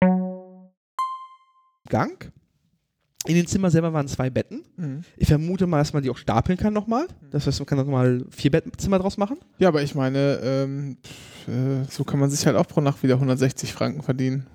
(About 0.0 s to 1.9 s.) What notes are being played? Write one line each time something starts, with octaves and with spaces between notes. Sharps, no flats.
F#3
C6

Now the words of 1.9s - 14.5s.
Gang. In den Zimmern selber waren zwei Betten. Mhm. Ich vermute mal, dass man die auch stapeln kann nochmal. Das heißt, man kann nochmal vier Bettzimmer draus machen. Ja, aber ich meine, ähm, äh, so kann man sich halt auch pro Nacht wieder 160 Franken verdienen.